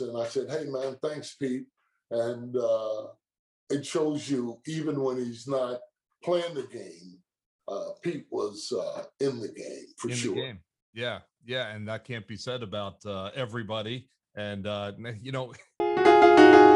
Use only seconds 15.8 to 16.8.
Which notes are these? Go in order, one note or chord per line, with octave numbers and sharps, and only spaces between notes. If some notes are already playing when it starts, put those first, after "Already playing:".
Already playing: F4 G#4
F#4
F4 G#4
F4 G#4
D#4 F#4
F4 G#4